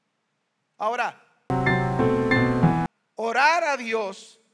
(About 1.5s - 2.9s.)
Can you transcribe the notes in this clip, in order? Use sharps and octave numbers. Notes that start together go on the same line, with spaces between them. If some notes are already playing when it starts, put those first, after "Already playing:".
Already playing: C3 F#3 C4
C3 F#3 C4 A6 C7
B2 A3 C4
B2 A3 C4 A6 C7
E3 B3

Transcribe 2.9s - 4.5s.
orar a Dios